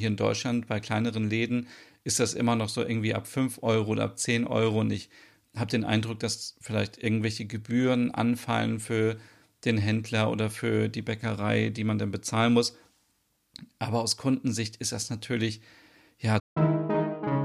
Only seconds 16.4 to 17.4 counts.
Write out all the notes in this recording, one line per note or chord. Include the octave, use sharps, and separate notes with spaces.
D#3 G#3 E4
G#3 D#4
D#3
C#3 G#3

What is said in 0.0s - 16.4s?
hier in Deutschland bei kleineren Läden ist das immer noch so irgendwie ab fünf Euro oder ab zehn Euro. Und ich habe den Eindruck, dass vielleicht irgendwelche Gebühren anfallen für den Händler oder für die Bäckerei, die man dann bezahlen muss. Aber aus Kundensicht ist das natürlich ja